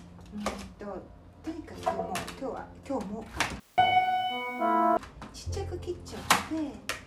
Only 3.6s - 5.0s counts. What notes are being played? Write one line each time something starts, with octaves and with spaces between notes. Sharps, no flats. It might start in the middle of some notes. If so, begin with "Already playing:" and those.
F#5
B3
A3 E4 F4